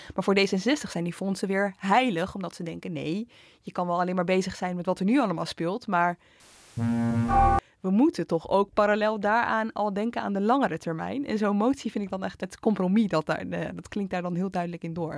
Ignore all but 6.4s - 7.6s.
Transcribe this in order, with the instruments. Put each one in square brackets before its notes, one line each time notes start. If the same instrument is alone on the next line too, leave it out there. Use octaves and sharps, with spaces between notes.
[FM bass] A#2
A#2
[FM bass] D#1 [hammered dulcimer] F3 F#4 G4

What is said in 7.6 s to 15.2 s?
we moeten toch ook parallel daaraan al denken aan de langere termijn. En zo'n motie vind ik dan echt het compromis, dat, daar, eh, dat klinkt daar dan heel duidelijk in door.